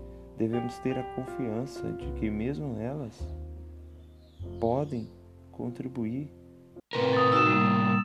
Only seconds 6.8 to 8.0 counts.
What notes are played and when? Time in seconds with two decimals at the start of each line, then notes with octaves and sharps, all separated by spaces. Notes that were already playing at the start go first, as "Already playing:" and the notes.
6.93 A2 C3 C4 A#4 B4
7.13 D#6 A6
7.32 D#4 F#4 E6 E7
7.46 G3 A#3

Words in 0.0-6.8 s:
devemos ter a confiança de que mesmo elas podem contribuir